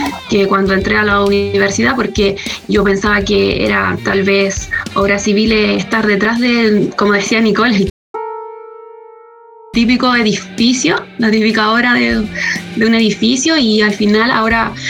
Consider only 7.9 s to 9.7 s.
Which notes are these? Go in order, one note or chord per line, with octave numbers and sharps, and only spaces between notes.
A4 A#4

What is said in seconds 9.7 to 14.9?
típico edificio, la típica obra de, de un edificio, y al final ahora